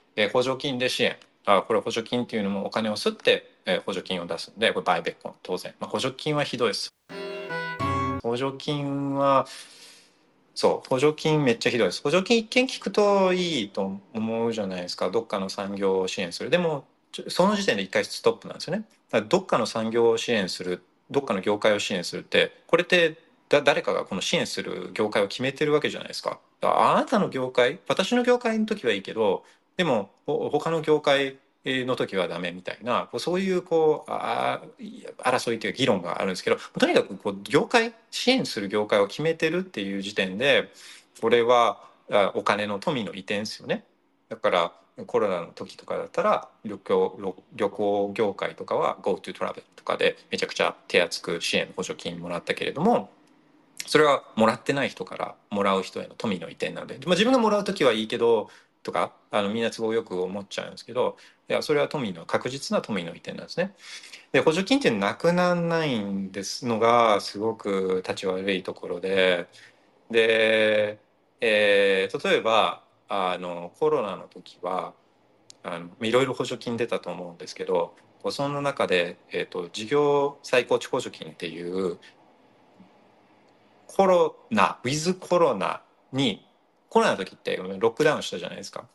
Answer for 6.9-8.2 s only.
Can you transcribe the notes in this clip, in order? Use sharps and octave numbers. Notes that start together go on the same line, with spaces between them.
F2 G3
E3 B4
F#2 C3 C#4 E4 C#6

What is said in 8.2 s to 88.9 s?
補助金はそう。補助金めっちゃひどいです。補助金一見聞くといいと思うじゃないですか。どっかの産業を支援する。でもその時点で一回ストップなんですよね。だからどっかの産業を支援するどっかの業界を支援するってこれってだ誰かがこの支援する業界を決めてるわけじゃないですか。あなたの業界私の業界の時はいいけどでも他の業界の時はダメみたいなそういうこう争いという議論があるんですけどとにかくこう業界支援する業界を決めてるっていう時点でこれはお金の富の移転ですよね。だから コロナの時とかだったら旅行旅行業界とかは GoTo トラベルとかでめちゃくちゃ手厚く支援補助金もらったけれども それはもらってない人からもらう人への富の移転なので、まあ、自分がもらう時はいいけどとかあのみんな都合よく思っちゃうんですけどいやそれは富の確実な富の移転なんですね。で補助金ってなくならないんですのがすごく立ち悪いところでで、えー、例えばあのコロナの時はあのいろいろ補助金出たと思うんですけどその中で、えーと、事業再構築補助金っていうコロナウィズコロナにコロナの時ってロックダウンしたじゃないですか。